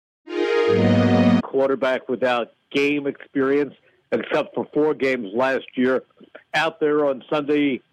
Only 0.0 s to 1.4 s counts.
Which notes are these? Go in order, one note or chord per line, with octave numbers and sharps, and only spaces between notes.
D#4 F4 G#4 A#4
G#2 F#3 A#3 B3 D#5